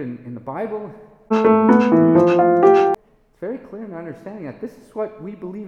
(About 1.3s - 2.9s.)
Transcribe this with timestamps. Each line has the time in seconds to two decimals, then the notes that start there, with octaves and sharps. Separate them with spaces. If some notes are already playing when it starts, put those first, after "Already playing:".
Already playing: A3
1.44 A3
1.69 B3
1.92 E3
2.15 F3
2.39 F4
2.63 G4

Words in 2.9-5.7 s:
it's very clear in understanding that this is what we believe